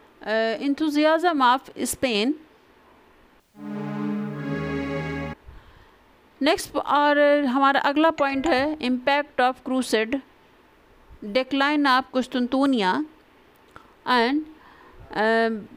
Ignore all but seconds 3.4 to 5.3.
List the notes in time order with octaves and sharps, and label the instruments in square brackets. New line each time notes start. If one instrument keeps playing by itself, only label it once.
[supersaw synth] D3 G#3
D#2 C#4 G#4 C#5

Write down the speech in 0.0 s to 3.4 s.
इंथुजियाज़म ऑफ़ स्पेन